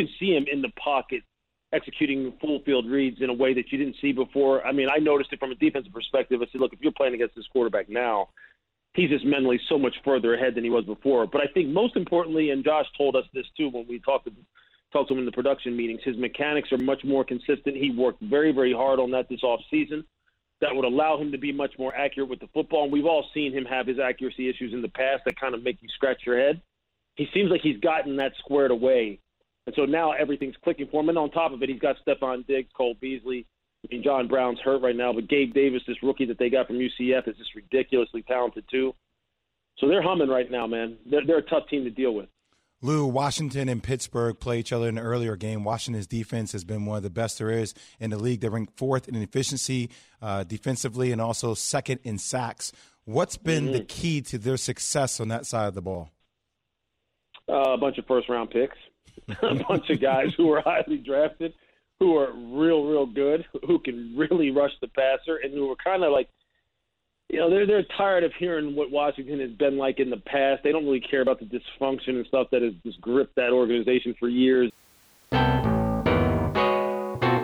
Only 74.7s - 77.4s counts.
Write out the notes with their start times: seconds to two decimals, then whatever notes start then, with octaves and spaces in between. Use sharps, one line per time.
75.32 C2 B3 A4 G5
75.64 A1
76.06 G1 D#2 E3 B3 D#4 A#4
76.55 G#3 F#4 G#4 B4 C#5 D#5
77.22 B2 C4 F4 F#4 A4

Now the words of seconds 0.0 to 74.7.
can see him in the pocket executing full field reads in a way that you didn't see before. I mean, I noticed it from a defensive perspective. I said, look, if you're playing against this quarterback now, he's just mentally so much further ahead than he was before. But I think most importantly, and Josh told us this too when we talked to, talked to him in the production meetings, his mechanics are much more consistent. He worked very, very hard on that this off season. that would allow him to be much more accurate with the football. And we've all seen him have his accuracy issues in the past that kind of make you scratch your head. He seems like he's gotten that squared away. And so now everything's clicking for him. And on top of it, he's got Stefon Diggs, Cole Beasley. I mean, John Brown's hurt right now, but Gabe Davis, this rookie that they got from UCF, is just ridiculously talented too. So they're humming right now, man. They're, they're a tough team to deal with. Lou, Washington and Pittsburgh play each other in an earlier game. Washington's defense has been one of the best there is in the league. They rank fourth in efficiency uh, defensively and also second in sacks. What's been mm-hmm. the key to their success on that side of the ball? Uh, a bunch of first round picks, a bunch of guys who were highly drafted, who are real, real good, who can really rush the passer, and who are kind of like– you know they're they're tired of hearing what Washington has been like in the past. They don't really care about the dysfunction and stuff that has just gripped that organization for years